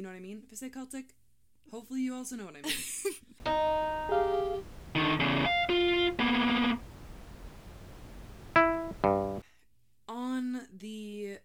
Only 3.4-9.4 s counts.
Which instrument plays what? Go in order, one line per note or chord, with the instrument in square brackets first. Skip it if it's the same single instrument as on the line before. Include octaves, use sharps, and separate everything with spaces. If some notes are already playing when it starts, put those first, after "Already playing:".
[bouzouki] D#4
[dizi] G4 [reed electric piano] G#4 F5
[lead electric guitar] D3 D#3
E2 C#3
F5
F4
A#3 B3
[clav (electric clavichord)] E4
G2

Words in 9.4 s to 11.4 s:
on the